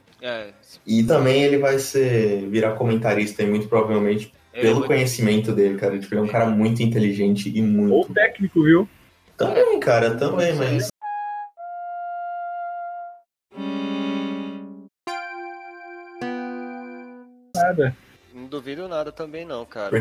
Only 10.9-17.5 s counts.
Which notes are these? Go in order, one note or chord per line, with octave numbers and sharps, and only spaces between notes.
G#5
F5
G3 G#3 C#4
F4 G5 D7
B3